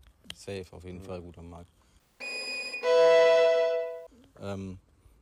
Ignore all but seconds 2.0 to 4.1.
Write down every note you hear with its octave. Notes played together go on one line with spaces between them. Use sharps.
D#7
B4 E5